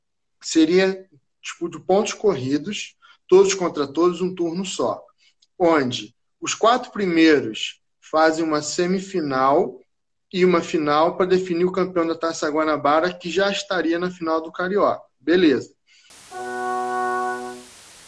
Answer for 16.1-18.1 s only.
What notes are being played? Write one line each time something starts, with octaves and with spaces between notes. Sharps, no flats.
B2 F#4